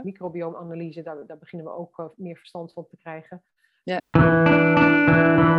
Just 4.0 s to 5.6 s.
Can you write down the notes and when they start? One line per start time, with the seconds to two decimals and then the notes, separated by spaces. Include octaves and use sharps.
4.15 E3
4.46 D4
4.77 D4
5.08 E3
5.38 E3